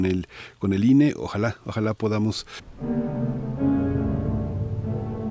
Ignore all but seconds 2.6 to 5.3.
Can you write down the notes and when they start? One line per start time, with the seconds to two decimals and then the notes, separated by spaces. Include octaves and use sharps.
2.79 D3 D#3 G3 A#3 B3
3.13 C3 A3
3.57 F1 F2 A#2 C#3 G#3 C#4
3.94 G1 C2 D3 F3 A3
4.32 A1 F#2
4.81 C#2 G2 A3